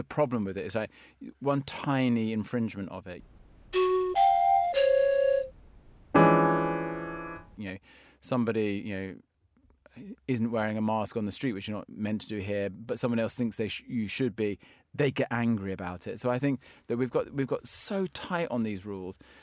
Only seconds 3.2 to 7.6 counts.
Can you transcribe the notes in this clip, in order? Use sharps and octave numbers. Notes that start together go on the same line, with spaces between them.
F#4
F5 G5
C5 C#5
E3 F3 G#3 C#4 D4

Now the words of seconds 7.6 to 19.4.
You know, somebody you know isn't wearing a mask on the street, which you're not meant to do here, but someone else thinks they sh- you should be. They get angry about it. So I think that we've got we've got so tight on these rules.